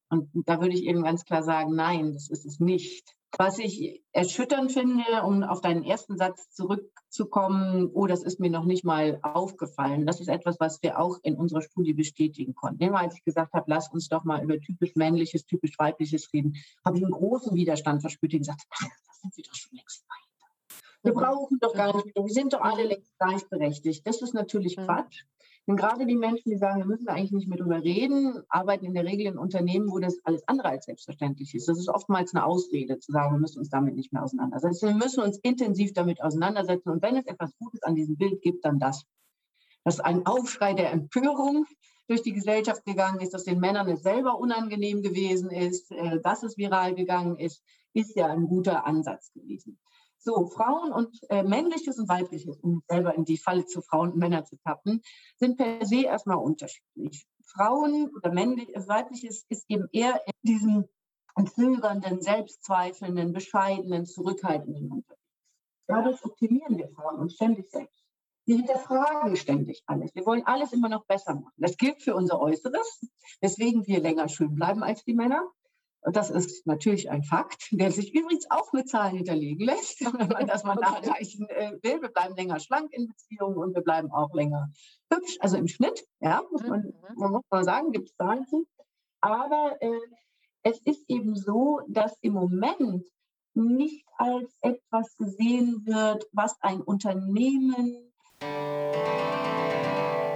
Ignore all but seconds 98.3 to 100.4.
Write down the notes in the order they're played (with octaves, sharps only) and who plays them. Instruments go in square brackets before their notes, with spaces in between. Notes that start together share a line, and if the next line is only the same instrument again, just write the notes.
[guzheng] D3 G3
E3 A3
G3 C4
A3 D4
G3 C4
E3 A3
D3 G3
C3 E3
D3 G3
E3 A3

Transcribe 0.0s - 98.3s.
Und da würde ich eben ganz klar sagen, nein, das ist es nicht. Was ich erschütternd finde, um auf deinen ersten Satz zurückzukommen, oh, das ist mir noch nicht mal aufgefallen. Das ist etwas, was wir auch in unserer Studie bestätigen konnten. Immer als ich gesagt habe, lass uns doch mal über typisch männliches, typisch weibliches reden, habe ich einen großen Widerstand verspürt, und gesagt, das sind wir doch schon längst weiter. Wir brauchen doch gar nicht mehr, wir sind doch alle längst gleichberechtigt. Das ist natürlich Quatsch. Und gerade die Menschen, die sagen, wir müssen eigentlich nicht mehr drüber reden, arbeiten in der Regel in Unternehmen, wo das alles andere als selbstverständlich ist. Das ist oftmals eine Ausrede, zu sagen, wir müssen uns damit nicht mehr auseinandersetzen. Wir müssen uns intensiv damit auseinandersetzen. Und wenn es etwas Gutes an diesem Bild gibt, dann das. Dass ein Aufschrei der Empörung durch die Gesellschaft gegangen ist, dass den Männern es selber unangenehm gewesen ist, äh, dass es viral gegangen ist, ist ja ein guter Ansatz gewesen. So, Frauen und äh, männliches und weibliches, um selber in die Falle zu Frauen und Männern zu tappen, sind per se erstmal unterschiedlich. Frauen oder männliches, weibliches ist eben eher in diesem zögernden, selbstzweifelnden, bescheidenen, zurückhaltenden unterwegs. Dadurch optimieren wir Frauen uns ständig selbst. Wir hinterfragen ständig alles. Wir wollen alles immer noch besser machen. Das gilt für unser Äußeres, weswegen wir länger schön bleiben als die Männer. Und das ist natürlich ein Fakt, der sich übrigens auch mit Zahlen hinterlegen lässt, wenn man das mal nachreichen äh, will. Wir bleiben länger schlank in Beziehungen und wir bleiben auch länger hübsch, also im Schnitt, ja, muss man, mhm. man muss mal sagen, gibt es Zahlen zu. Aber äh, es ist eben so, dass im Moment nicht als etwas gesehen wird, was ein Unternehmen,